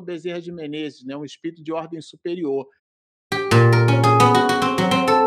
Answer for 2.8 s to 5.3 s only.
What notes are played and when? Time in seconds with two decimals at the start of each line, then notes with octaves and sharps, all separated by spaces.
3.32 G4
3.51 A#2
3.73 A#4
3.88 C#4
4.03 G#4
4.20 B3
4.35 F#4
4.49 F#4
4.62 C4
4.78 F#3
4.91 C4
5.08 A4